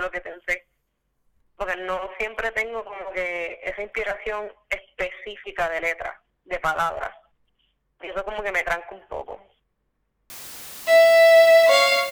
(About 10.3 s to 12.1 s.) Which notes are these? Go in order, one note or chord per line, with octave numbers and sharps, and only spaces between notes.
E5
C#5 F5